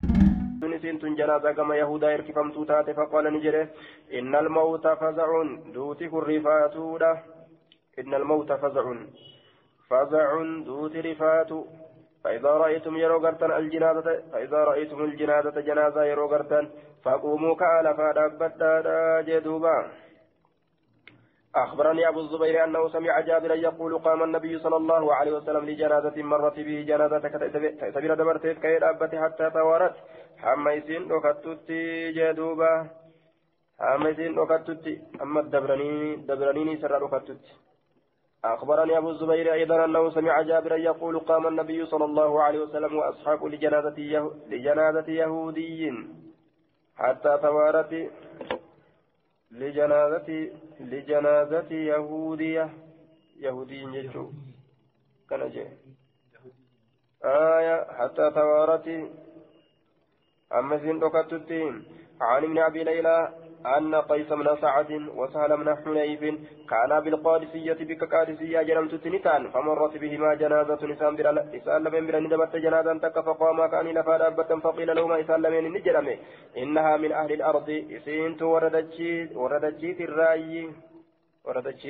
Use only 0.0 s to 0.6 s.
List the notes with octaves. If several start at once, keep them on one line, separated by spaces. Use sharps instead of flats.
C#4
A#3
G3
D#4
B3